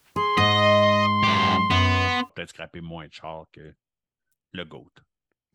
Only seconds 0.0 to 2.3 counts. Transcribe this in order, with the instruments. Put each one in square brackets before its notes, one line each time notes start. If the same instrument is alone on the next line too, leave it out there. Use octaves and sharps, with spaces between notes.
[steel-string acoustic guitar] G#4 [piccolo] C6
[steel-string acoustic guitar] G#2 [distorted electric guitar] D#5
[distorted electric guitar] F#2 G4
[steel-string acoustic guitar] F#2 [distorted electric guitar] B3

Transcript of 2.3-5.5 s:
peut-être scraper moins cher que le GOAT.